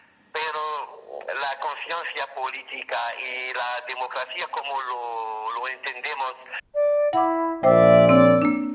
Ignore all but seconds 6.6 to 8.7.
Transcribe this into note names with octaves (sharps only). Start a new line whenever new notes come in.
D5
E4 F#5 D6
A#1 A#2 C5 D5 E5 G5
C4 C#5 E6
A#3 D4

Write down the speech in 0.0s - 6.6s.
pero la conciencia política y la democracia como lo, lo entendemos